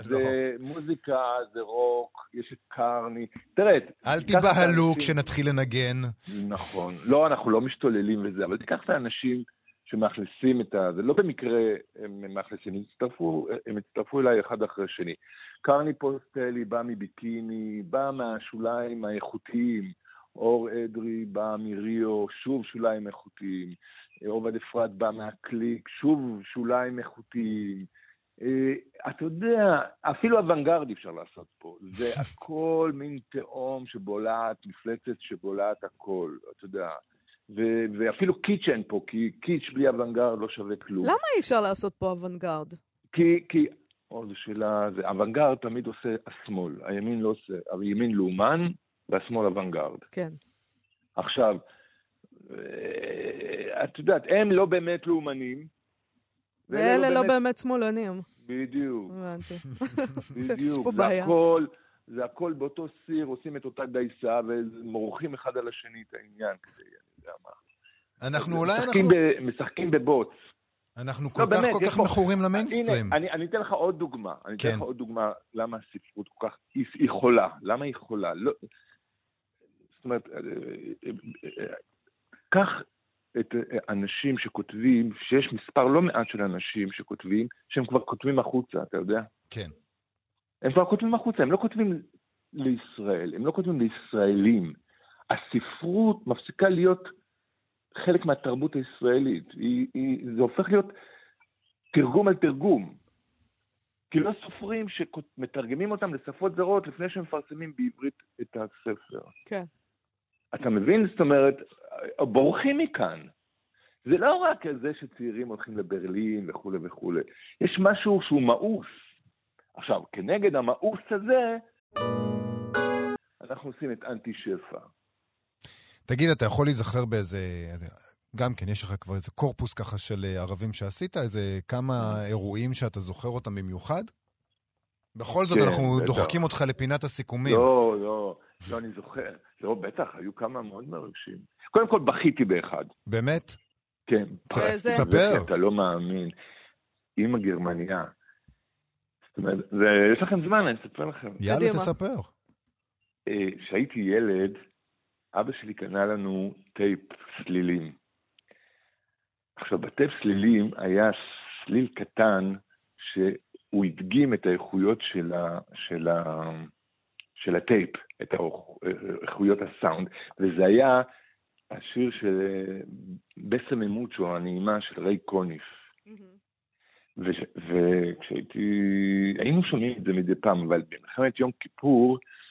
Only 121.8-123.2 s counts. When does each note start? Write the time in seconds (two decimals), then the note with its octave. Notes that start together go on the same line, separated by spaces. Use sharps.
121.96 G2 A#2 G#3 B4 D5 D#6
122.74 B3 C#4 G#4 B4 D5 F#6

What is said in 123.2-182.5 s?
אנחנו עושים את אנטי שפע. תגיד, אתה יכול להיזכר באיזה... גם כן, יש לך כבר איזה קורפוס ככה של אה, ערבים שעשית? איזה כמה אירועים שאתה זוכר אותם במיוחד? בכל זאת, כן, אנחנו בטח. דוחקים אותך לפינת הסיכומים. לא, לא, לא, אני זוכר. לא, בטח, היו כמה מאוד מרגשים. קודם כל, בכיתי באחד. באמת? כן. ספר. אתה לא מאמין. אימא גרמניה. זה, יש לכם זמן, אני אספר לכם. יאללה. תספר. אה, כשהייתי ילד, אבא שלי קנה לנו טייפ סלילים. עכשיו, בטייפ סלילים היה סליל קטן שהוא הדגים את האיכויות של, ה, של, ה, של הטייפ, את האיכויות הסאונד, וזה היה השיר של אה, Bésame Mucho, הנעימה של ריי קוניף. וש- וכשהייתי, היינו שומעים את זה מדי פעם, אבל במלחמת יום כיפור,